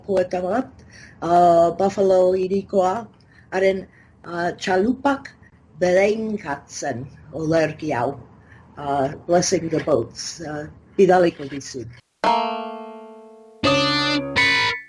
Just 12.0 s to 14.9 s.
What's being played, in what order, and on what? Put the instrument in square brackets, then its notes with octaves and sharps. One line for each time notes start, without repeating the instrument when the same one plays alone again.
[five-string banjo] A3 A#3
[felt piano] C#2 C#5 D#6 [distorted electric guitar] D4
[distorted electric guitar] A#4 B5 [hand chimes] A6 B6 C#7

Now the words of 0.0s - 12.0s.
poeta bat, uh, Buffalo irikoa, haren uh, txalupak bereinkatzen olerki hau, uh, Blessing the Boats, uh, bidaliko dizut,